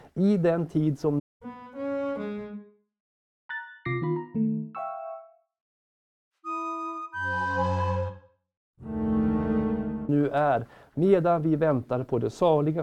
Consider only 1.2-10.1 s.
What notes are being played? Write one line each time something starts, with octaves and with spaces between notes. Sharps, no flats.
B3
C#4
G#3
A#5 F#6 A6
C3 F4 D6 A#6 C7
D#3 B3 F4 B5
A#5
D#3 A3
E5 F5 G5 C#6 E6
E4 D#6
F#2 C5 G#5 B5 G6
A5
F1 D2 D3 D#3 G#3 A3